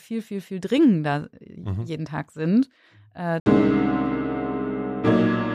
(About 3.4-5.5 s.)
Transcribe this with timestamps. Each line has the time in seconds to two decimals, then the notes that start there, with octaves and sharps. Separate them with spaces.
3.46 C2 C3 D#3 G#3 C#4
5.04 B1 A#2 F#3 A#3 D#4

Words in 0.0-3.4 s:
viel, viel, viel dringender mhm. jeden Tag sind, äh,